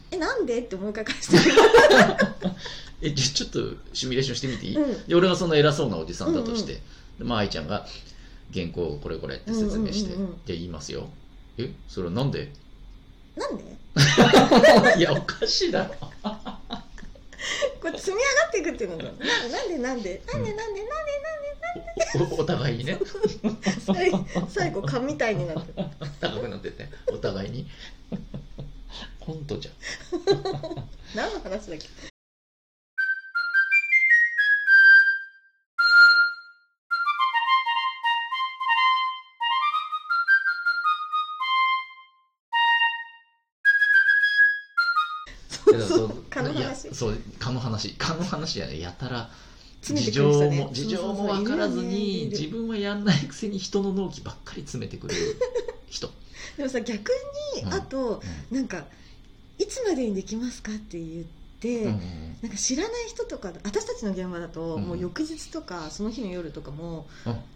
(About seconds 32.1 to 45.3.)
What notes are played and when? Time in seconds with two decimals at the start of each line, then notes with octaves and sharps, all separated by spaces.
32.98 G6
33.35 F6
33.54 G6
33.72 D7
33.92 C7
34.10 A#6
34.38 G#6
34.67 G6
35.79 F6
36.91 F6
37.06 D6
37.19 C6
37.33 A#5
37.47 C6
37.66 A#5
37.75 C6
38.04 A#5
38.31 C6
38.60 C6
38.68 A#5
38.76 C6
39.41 A#5
39.50 C6
39.61 D6
39.72 D#6
39.91 D#6
40.10 F6
40.28 G6
40.47 F6
40.66 F6
40.84 D#6
41.12 D#6
41.40 C6
42.53 A#5
43.65 G#6
43.80 G#6
43.93 G6
44.07 G#6
44.21 G#6
44.78 F6
44.96 D#6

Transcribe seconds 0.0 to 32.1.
えなんで？ってもう一回返して。えじゃちょっとシミュレーションしてみていい、うん。で俺がその偉そうなおじさんだとして、でまあ愛ちゃんが原稿これこれって説明して、うんうんうんうん。じゃあ言いますよ。えそれはなんで？なんで？いやおかしいだろ。これ積み上がっていくっていうのがななんで？なんでなんでなんでなんでおお互いにね。なんで最最後蚊みたいになって。る高くなってて。お互いに本当じゃん。何の話だっけ？